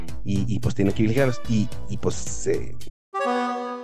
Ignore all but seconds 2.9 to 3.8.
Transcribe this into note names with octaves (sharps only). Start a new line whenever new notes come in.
G4
C#5
B3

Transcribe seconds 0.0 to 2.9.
y, pues tienen que vigilarlos. Y, pues